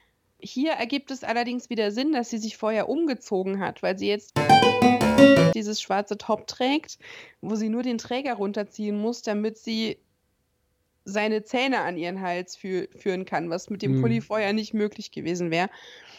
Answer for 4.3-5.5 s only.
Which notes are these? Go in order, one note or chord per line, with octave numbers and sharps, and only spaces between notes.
D3
G5
B4
B3
D2
C#4
E3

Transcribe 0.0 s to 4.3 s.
Hier ergibt es allerdings wieder Sinn, dass sie sich vorher umgezogen hat, weil sie jetzt